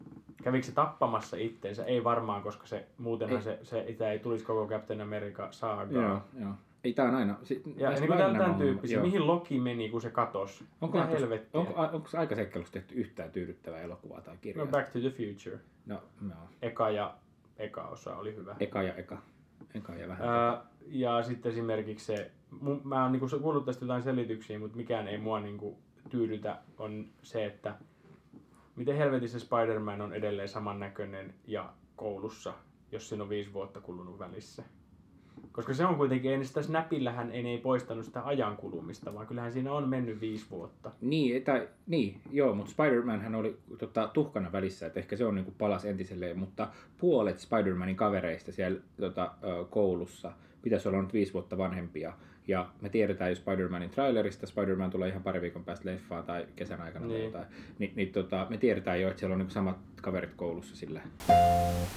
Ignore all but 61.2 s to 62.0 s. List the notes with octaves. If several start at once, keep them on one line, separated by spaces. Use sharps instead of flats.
F2 F5